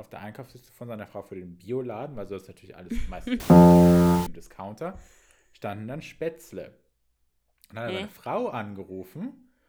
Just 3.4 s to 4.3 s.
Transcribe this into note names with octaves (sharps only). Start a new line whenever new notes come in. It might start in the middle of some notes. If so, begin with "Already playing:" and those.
F2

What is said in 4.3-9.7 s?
im Discounter, standen dann Spätzle. Und dann hat er seine Frau angerufen